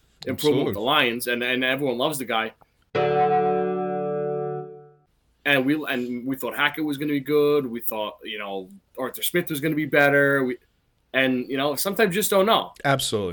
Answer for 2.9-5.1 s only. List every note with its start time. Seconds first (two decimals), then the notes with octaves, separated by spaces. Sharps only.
2.95 D3 F#3 D5